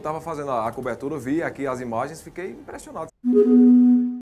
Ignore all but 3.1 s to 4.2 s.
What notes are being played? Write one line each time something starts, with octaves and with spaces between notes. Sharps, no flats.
B3
G#4
B3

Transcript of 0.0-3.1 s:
estava fazendo a, a, cobertura, vi aqui as imagens, fiquei impressionado